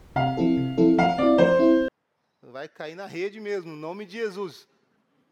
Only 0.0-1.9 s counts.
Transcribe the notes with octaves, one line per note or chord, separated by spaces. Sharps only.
C3 F5
F3 C4 E4 A4
C3
F3 C4 E4 A4
F3 F5
C4 E4 D5
F3 C5
C4 E4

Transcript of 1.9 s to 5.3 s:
vai cair na rede mesmo, no nome de Jesus.